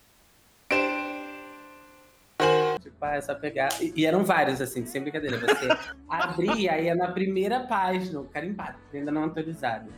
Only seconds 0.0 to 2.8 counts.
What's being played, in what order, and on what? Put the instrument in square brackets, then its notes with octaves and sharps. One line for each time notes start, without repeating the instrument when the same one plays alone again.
[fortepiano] D4 G4 C5 [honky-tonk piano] D7 E7
[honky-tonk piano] D#3 F#7 [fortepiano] F#4 C5 G#5